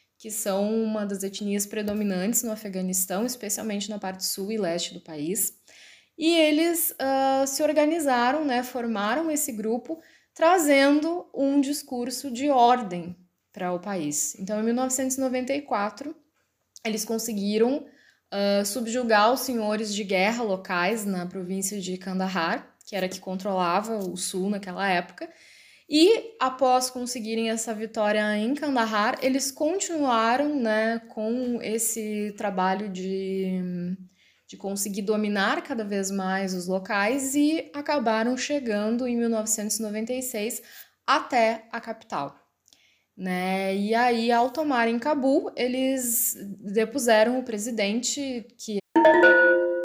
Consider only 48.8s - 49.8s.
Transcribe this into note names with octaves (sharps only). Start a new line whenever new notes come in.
E4
D#5
F4
C5